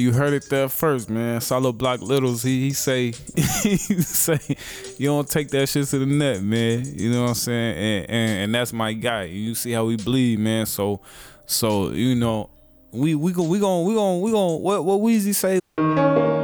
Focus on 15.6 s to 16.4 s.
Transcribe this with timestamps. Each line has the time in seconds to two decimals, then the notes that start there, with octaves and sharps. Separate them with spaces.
15.78 D#3
15.97 C#4
16.16 A#3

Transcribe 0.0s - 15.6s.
You heard it there first, man. Solo Block Littles. He he say he say you don't take that shit to the net, man. You know what I'm saying? And and, and that's my guy. You see how we bleed, man. So so you know. We we gon' we gon' we gon' we gon' what what Weezy say?